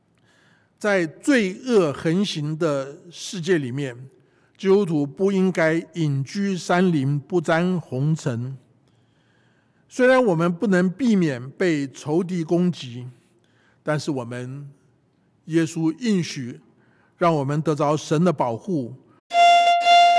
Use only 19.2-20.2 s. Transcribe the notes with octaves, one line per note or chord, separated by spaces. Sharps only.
F5
F5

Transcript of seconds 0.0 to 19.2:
在罪恶横行的世界里面，基督徒不应该隐居山林，不沾红尘。虽然我们不能避免被仇敌攻击，但是我们耶稣应许，让我们得着神的保护，